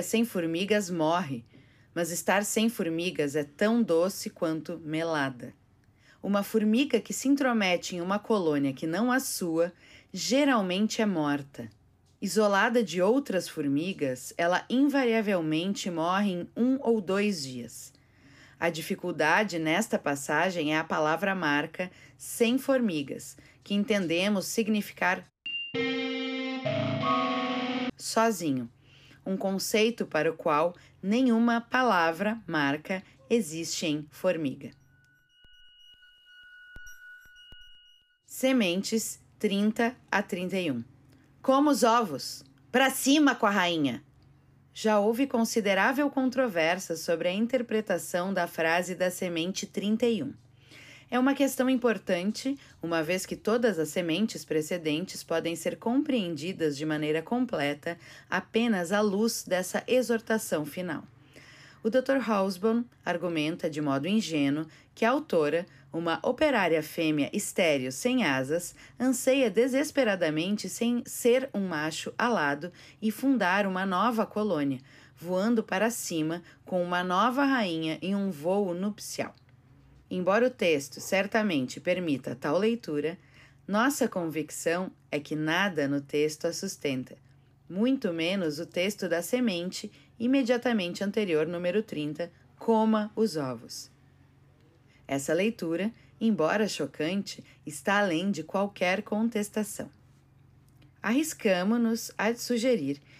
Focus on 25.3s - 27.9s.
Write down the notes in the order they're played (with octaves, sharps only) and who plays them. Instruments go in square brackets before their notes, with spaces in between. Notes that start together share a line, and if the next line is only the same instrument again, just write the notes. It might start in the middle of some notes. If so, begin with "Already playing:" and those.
[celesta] F7
[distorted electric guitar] C4 [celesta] A#4
[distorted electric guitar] A2 C#3 [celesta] D#5 E5
[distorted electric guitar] B3 C4 [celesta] E5 C#6 D#6